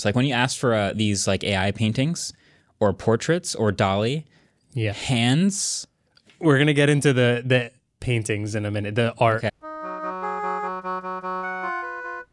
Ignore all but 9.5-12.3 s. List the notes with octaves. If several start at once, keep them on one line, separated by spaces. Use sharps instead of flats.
D#4
F#3
F#3
G#4
F#3
F#3
F#3
F#3
F#3
F#5
F4
B4
F4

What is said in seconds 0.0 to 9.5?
Like when you ask for uh, these like AI paintings or portraits or DALL-E Yeah. hands. we're gonna get into the the paintings in a minute the art Okay.